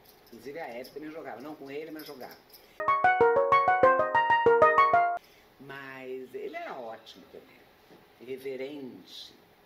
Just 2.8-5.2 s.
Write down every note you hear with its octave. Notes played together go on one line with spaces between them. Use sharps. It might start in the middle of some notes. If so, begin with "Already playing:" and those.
Already playing: D#5
C#6
F#5
A#4
C#5
C#6
F#5
C5
D#5
A#5
A#5
A#4
D#5
C#6
F5